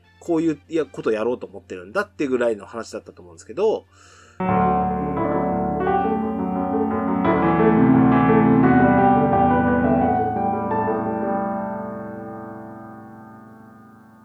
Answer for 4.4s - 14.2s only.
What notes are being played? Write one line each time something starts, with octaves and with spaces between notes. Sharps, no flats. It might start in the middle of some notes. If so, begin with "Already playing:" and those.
Already playing: F#3
D2
F#3
D2
D3
D2 E4
D4
F#3 E4
D2
D3
F#4
F#2 G4
A3
F#2
F#3
F#2
A3
F#2
F#3
D2 E4
E3
A3
C3
D2
E3
A3
C3
E2 F#4
G3
E2 G4
D3
E2 G4
G3 B4
E2 B4
D3 E5
A2 F#5
A2
G3 G5
G3
A2 A5
A2
G3
G3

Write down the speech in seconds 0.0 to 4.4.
こういういやことやろうと思ってるんだってぐらいの話だったと思うんですけど、